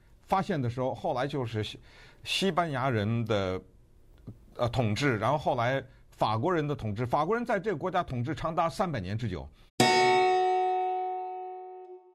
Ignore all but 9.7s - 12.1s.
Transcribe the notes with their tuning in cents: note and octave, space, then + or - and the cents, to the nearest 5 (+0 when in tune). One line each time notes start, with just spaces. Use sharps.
F#4 +0 A4 +45 D#5 +45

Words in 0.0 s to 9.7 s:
发现的时候，后来就是西西班牙人的。呃，统治，然后后来法国人的统治，法国人在这个国家统治长达三百年之久，